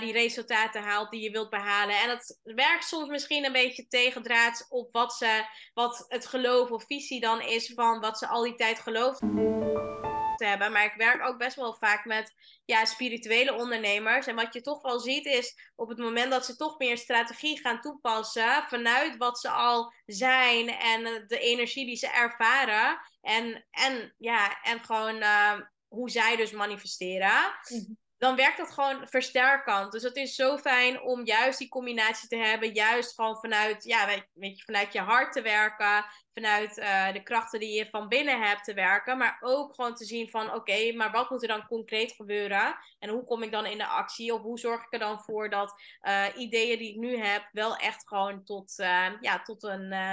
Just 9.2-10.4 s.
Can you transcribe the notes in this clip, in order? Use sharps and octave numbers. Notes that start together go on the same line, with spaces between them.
G#2
A3
D5
D6
A5